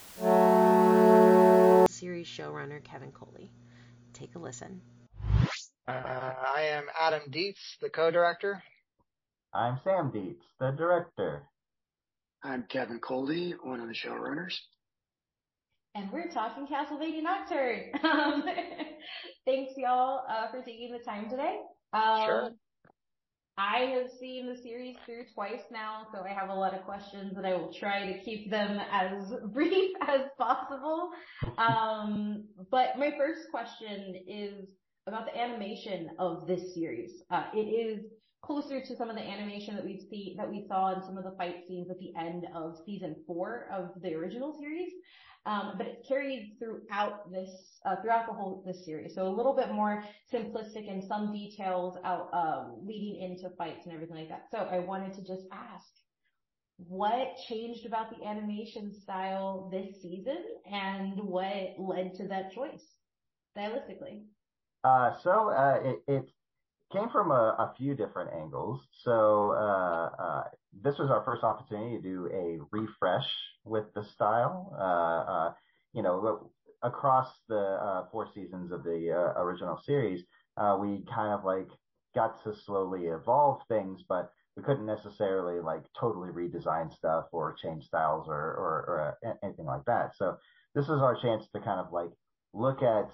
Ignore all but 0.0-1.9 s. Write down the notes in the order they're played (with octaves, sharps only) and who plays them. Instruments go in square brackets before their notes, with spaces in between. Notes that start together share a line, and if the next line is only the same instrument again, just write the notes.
[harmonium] F#3 A3